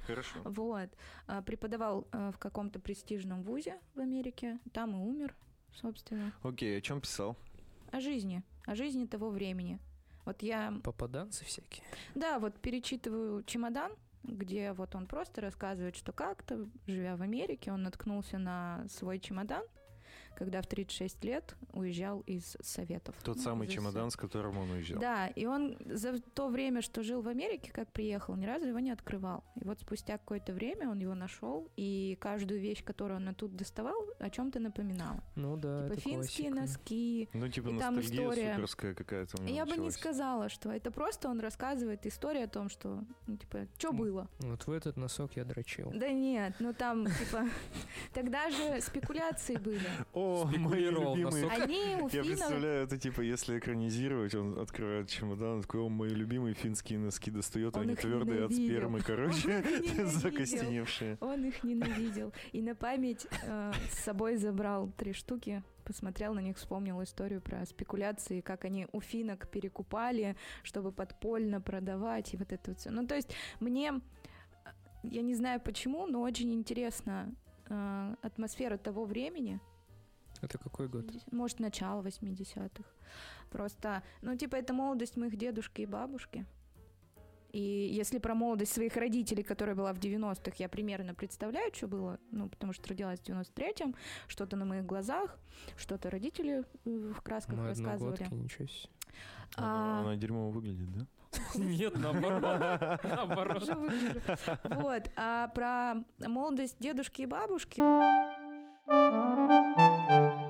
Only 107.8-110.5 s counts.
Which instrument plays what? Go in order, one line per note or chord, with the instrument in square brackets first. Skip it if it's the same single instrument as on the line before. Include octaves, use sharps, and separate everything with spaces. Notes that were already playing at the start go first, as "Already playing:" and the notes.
Already playing: [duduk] D4
[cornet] G5
[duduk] C#4 [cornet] D5
[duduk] A3
B3
C#4
[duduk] D4 [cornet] G5
[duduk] E3 [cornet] A5
[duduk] D3 [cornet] G5